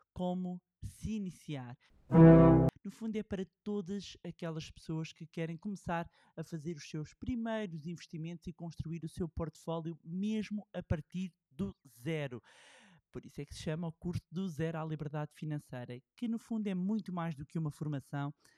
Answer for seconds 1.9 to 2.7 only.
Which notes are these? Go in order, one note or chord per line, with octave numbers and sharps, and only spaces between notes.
C2 C3 E3